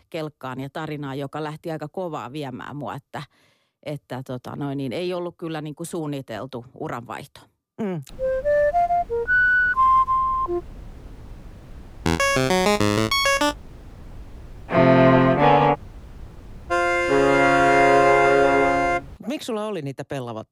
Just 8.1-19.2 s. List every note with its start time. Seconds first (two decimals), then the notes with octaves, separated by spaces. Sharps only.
8.20 C5
8.44 D5
8.73 F5
8.89 F5
9.10 A#4
9.27 F#6
9.76 C6
10.07 C6
10.47 F4
12.06 E2
12.20 C#5
12.36 C3
12.50 F#3
12.66 G#3
12.80 G#2
12.97 A2
13.11 C#6
13.25 C#5
13.41 D4
14.70 C3 F3 A3
15.38 D3 A#3 B3 C#4
16.70 F4 C5 F5
17.10 C#3